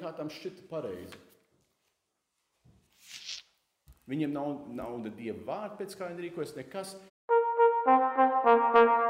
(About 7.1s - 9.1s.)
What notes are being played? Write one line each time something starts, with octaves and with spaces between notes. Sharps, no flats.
A#4
A#4
C4
C4
A#3
A#3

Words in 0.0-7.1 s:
kā tam šķita pareizi. Viņam nav nauda dieva vārda, pēc kā viņi rīkojas, nekas.